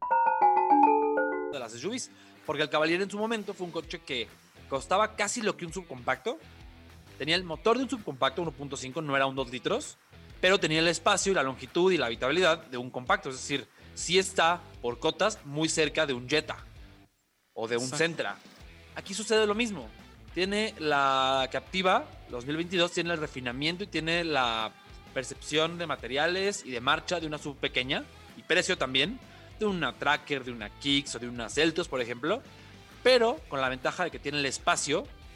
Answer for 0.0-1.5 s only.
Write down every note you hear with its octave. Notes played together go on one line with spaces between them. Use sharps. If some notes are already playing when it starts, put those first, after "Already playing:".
B5
C5 A#5
C5 A5
F#4 G#5
F#4 A5
D4 G#5
A4 A5
A4
C5
F#4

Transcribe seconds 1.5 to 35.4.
de las SUVs. Porque el Cavalier en su momento fue un coche que costaba casi lo que un subcompacto. Tenía el motor de un subcompacto 1.5, no era un 2 litros, pero tenía el espacio y la longitud y la habitabilidad de un compacto. Es decir, sí está por cotas muy cerca de un Jetta o de un Exacto. Sentra. Aquí sucede lo mismo. Tiene la Captiva 2022, tiene el refinamiento y tiene la percepción de materiales y de marcha de una sub pequeña y precio también de una Tracker, de una Kicks o de una Celtos, por ejemplo, pero con la ventaja de que tiene el espacio